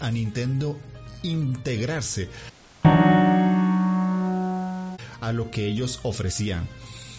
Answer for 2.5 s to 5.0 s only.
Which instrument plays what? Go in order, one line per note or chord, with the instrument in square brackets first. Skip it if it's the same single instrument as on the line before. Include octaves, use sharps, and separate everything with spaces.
[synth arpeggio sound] E3 [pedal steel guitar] F#3 F#4 [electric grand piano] D4 D#4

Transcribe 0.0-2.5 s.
a Nintendo integrarse